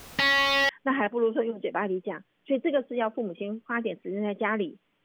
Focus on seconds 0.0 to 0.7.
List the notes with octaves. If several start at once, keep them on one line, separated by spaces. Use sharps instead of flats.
C#4